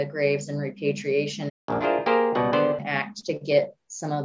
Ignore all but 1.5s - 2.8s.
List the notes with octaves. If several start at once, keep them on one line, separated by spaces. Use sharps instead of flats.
A#1 F#2 G3
D4 E4 F4 G#4 A#4 C5
A#3 G4 G#4 A#4 C5
C#2 B2 G3 F#5
G#1 D3 B3 C5 D5 F#5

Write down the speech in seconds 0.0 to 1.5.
graves and repatriation